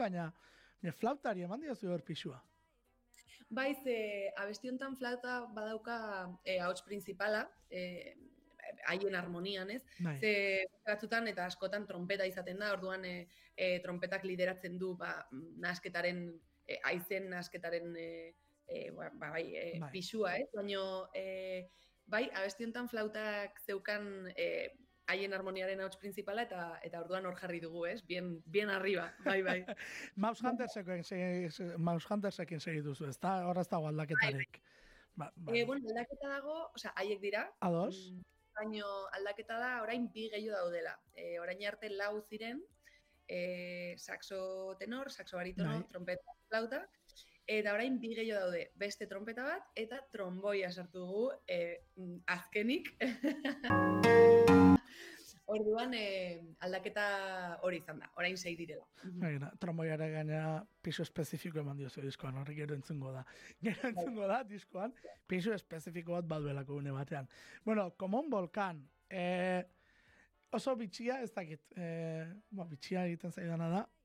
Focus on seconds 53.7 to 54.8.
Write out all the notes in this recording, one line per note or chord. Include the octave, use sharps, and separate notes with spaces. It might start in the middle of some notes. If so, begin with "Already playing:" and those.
Already playing: G#2 F#3 C#5
A#3
F#2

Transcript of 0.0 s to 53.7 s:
Baina, baina flautari eman diozu hor pixua. Bai, ze abesti hontan flauta badauka e, ahots principala, e, haien harmonian, ez? Bai. Ze batzutan eta askotan trompeta izaten da, orduan e, e, trompetak lideratzen du ba, nasketaren, e, aizen nasketaren e, e, ba, ba, bai, e, Bai. pisua, ez? Baina, e, bai, abesti hontan flautak zeukan e, haien harmoniaren ahots principala eta eta orduan hor jarri dugu, ez? Bien, bien arriba, bai, bai. Mouse Huntersekin Mouse Huntersekin segi duzu, ez da? Horra ez dago aldaketarik. Ba, ba, E, bueno, aldaketa dago, osea, haiek dira, Ados? Mm, Baino aldaketa da orain bi gehiago daudela. E, orain arte lau ziren, e, saxo tenor, saxo baritono, Bai. trompeta, flauta, eta orain bi gehiago daude. Beste trompeta bat eta tromboia sartu dugu e, mm, azkenik.